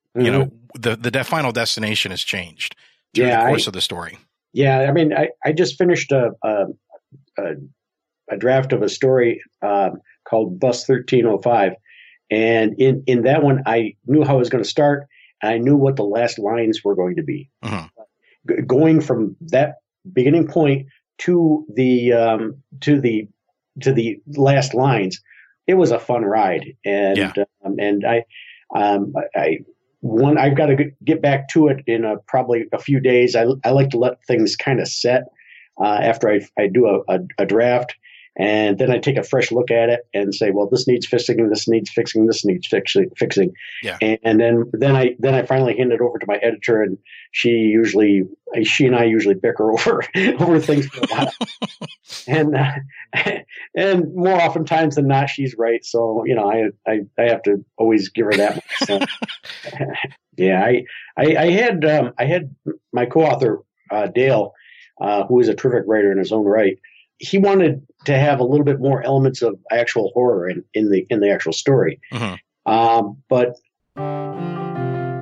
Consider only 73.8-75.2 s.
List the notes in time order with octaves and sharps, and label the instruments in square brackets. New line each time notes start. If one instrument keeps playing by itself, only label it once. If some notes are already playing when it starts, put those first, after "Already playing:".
[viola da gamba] D3 [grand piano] G4
[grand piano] G4
[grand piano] D3 [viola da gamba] F3
[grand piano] G4
[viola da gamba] C3 [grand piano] F4
[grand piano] F4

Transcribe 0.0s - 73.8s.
Mm-hmm. You know, mm-hmm. the the de- final destination has changed through the course I, of the story. Yeah, I mean, I, I just finished a, a a, a draft of a story um, called Bus 1305. And in, in that one, I knew how I was going to start, and I knew what the last lines were going to be. Uh-huh. G- going from that beginning point to the um, to the to the last lines, it was a fun ride, and yeah. um, and I um, I one I've got to get back to it in a, probably a few days. I I like to let things kind of set uh, after I, I do a, a, a, draft. And then I take a fresh look at it and say, well, this needs fixing, this needs fixing, this needs fixing, fixing. Yeah. And, and then, then I, then I finally hand it over to my editor and she usually, she and I usually bicker over, over things for a while. and, uh, and more oftentimes than not, she's right. So, you know, I, I, I have to always give her that. So, yeah. I, I, I had, um, I had my co-author, uh, Dale, uh, who is a terrific writer in his own right, he wanted to have a little bit more elements of actual horror in, in the in the actual story. Mm-hmm. Um, but